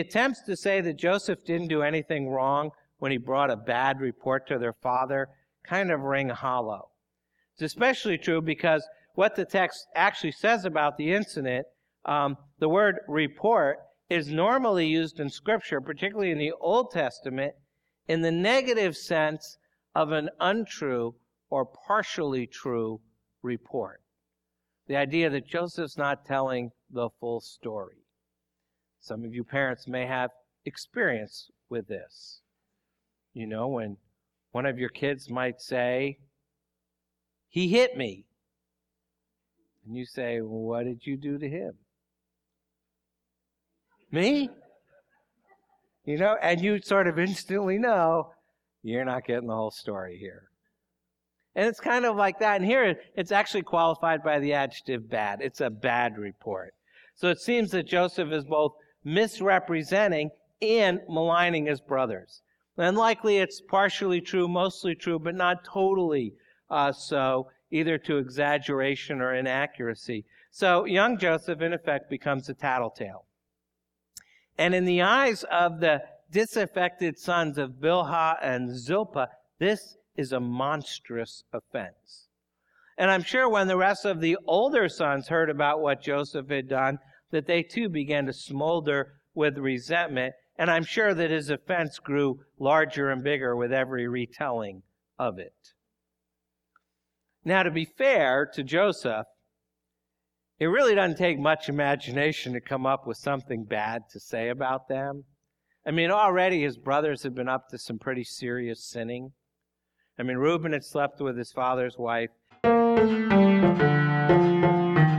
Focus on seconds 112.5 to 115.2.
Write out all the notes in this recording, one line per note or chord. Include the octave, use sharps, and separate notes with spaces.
A#3
A3
G3
F3
D3
F3
F3
D#3